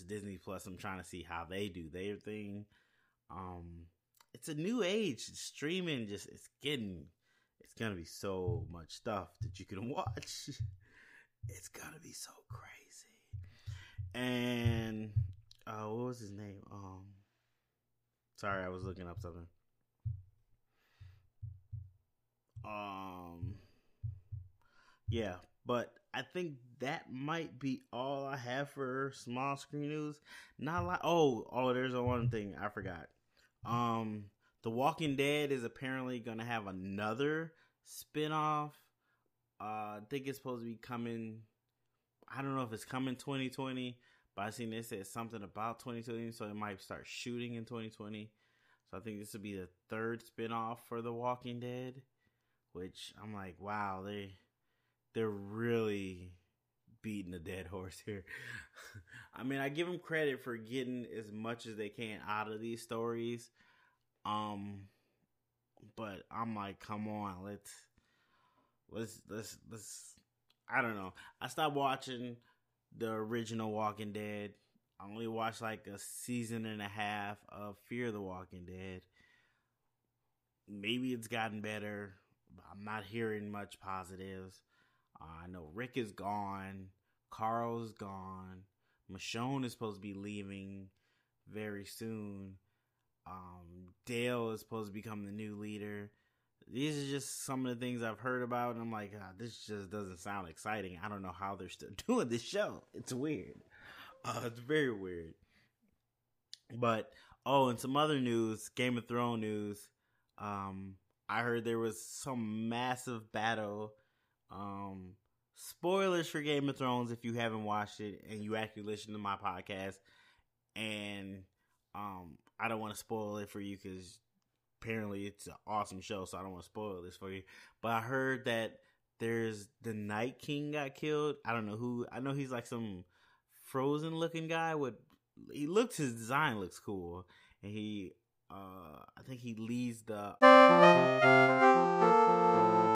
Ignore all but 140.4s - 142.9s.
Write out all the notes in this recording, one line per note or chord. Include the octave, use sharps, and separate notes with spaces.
C4 D5
F3
D#5
C3
C3 F5
C4
G4
F3
A#3 A4
F3
A2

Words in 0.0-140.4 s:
Disney Plus. I'm trying to see how they do their thing. Um, it's a new age. Streaming just it's getting it's gonna be so much stuff that you can watch. it's gonna be so crazy. And uh, what was his name? Um, sorry, I was looking up something. Um, yeah, but I think that might be all I have for small screen news. Not like oh oh, there's one thing I forgot. Um, the Walking Dead is apparently to have another spinoff. Uh, I think it's supposed to be coming. I don't know if it's coming 2020, but I seen they said something about 2020, so it might start shooting in 2020. So I think this will be the third spinoff for The Walking Dead, which I'm like, wow, they they're really beating a dead horse here. I mean, I give them credit for getting as much as they can out of these stories. Um, but I'm like, come on, let's let's let's let's. I don't know. I stopped watching the original Walking Dead. I only watched like a season and a half of Fear the Walking Dead. Maybe it's gotten better. I'm not hearing much positives. Uh, I know Rick is gone. Carl's gone. Michonne is supposed to be leaving very soon. Um, Dale is supposed to become the new leader. These are just some of the things I've heard about, and I'm like, ah, this just doesn't sound exciting. I don't know how they're still doing this show. It's weird. Uh, it's very weird. But oh, and some other news, Game of Thrones news. Um, I heard there was some massive battle. Um, spoilers for Game of Thrones if you haven't watched it and you actually listen to my podcast. And um, I don't want to spoil it for you because apparently it's an awesome show, so I don't want to spoil this for you. But I heard that there's the Night King got killed. I don't know who. I know he's like some frozen looking guy with. He looks his design looks cool, and he. Uh, I think he leads the